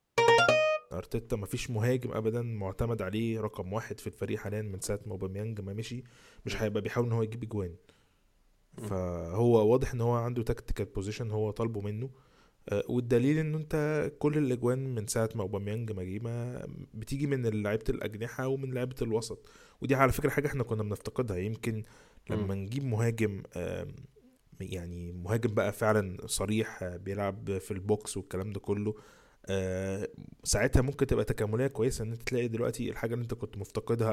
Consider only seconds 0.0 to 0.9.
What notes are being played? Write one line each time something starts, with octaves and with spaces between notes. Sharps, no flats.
A#4
A#4
F5
D#5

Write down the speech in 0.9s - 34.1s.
ارتيتا مفيش مهاجم ابدا معتمد عليه رقم واحد في الفريق حاليا من ساعة ما أوباميانج ما مشي. مش هيبقى بيحاول إن هو يجيب إجوان. فهو واضح إن هو عنده tactical position هو طالبه منه. آه، والدليل إن أنت كل الإجوان من ساعة ما أوباميانج ما جه ما بتيجي من لعيبة الأجنحة ومن لعيبة الوسط. ودي على فكرة حاجة إحنا كنا بنفتقدها. يمكن لما نجيب مهاجم يعني مهاجم بقى فعلا صريح بيلعب في ال box والكلام ده كله. آه، ساعتها ممكن تبقى تكاملية كويسة إن أنت تلاقي دلوقتي الحاجة اللي أنت كنت مفتقدها